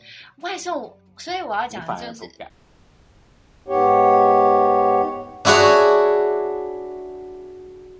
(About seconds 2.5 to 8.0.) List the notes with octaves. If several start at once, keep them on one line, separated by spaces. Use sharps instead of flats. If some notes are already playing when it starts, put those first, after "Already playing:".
G#2 B3 G4 C#5
D4 E4 F#4 G#4 C#5